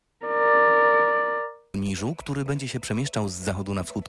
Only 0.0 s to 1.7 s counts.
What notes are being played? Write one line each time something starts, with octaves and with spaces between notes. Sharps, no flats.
A#4 D5